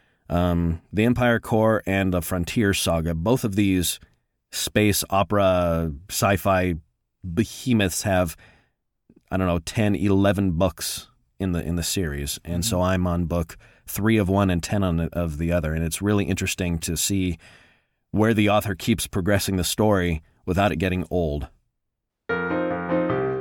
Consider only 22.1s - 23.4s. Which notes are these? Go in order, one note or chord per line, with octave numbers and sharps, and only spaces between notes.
F2 A#4
F3 C4 D#4
F2
F3 C4 D#4
C2 G4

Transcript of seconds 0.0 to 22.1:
Um, the Empire Corps and the Frontier Saga. Both of these space opera sci-fi behemoths have I don't know 10, 11 books in the in the series, and so I'm on book three of one and ten on of the other, and it's really interesting to see where the author keeps progressing the story without it getting old.